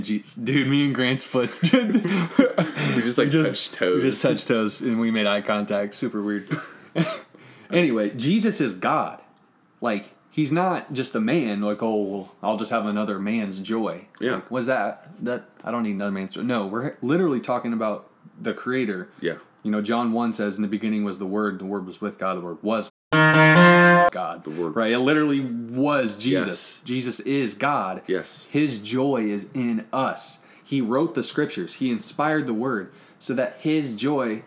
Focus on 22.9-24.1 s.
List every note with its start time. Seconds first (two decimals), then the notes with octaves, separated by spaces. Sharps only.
23.13 D#3
23.34 D#3
23.55 F3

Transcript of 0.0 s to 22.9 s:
Jesus. dude. Me and Grant's foots. we just like touched toes. We just touched toes, and we made eye contact. Super weird. anyway, Jesus is God. Like he's not just a man. Like oh, well, I'll just have another man's joy. Yeah. Like, what's that? That I don't need another man's joy. No, we're literally talking about the Creator. yeah. You know, John 1 says, In the beginning was the Word, the Word was with God, the Word was